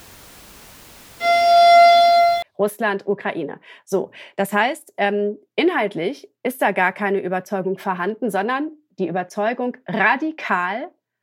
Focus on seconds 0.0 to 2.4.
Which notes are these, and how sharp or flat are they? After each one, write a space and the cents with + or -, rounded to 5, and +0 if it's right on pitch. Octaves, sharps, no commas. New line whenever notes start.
F5 -25